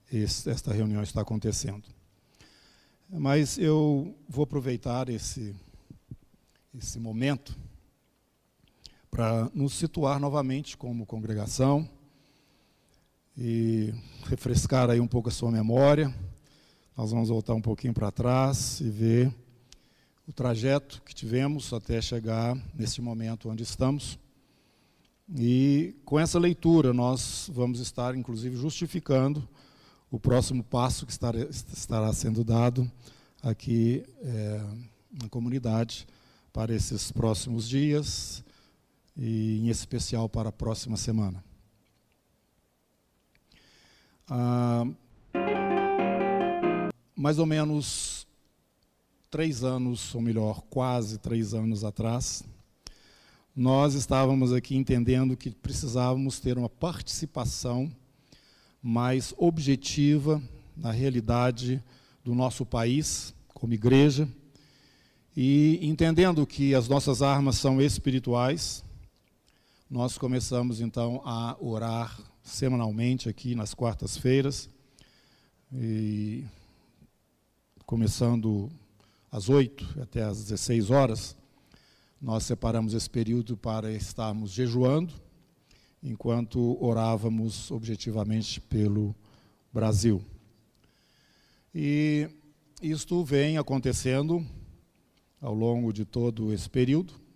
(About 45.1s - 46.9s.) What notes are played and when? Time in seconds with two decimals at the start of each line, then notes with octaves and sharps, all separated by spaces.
45.35 G2 G3 C#4 F4
45.47 G#4
45.55 G4
45.70 F4
45.77 G4
45.99 A#2 G3 A#3 C#4 F4
46.20 G4
46.40 F4
46.62 A#2 F3 G#3 D#4 F4